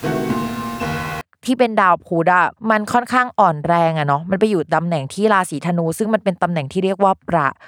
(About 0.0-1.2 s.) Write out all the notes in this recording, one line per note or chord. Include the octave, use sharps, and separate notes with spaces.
C3 D#3 E3 A3 F#4
A#2
F#1 D#2 E7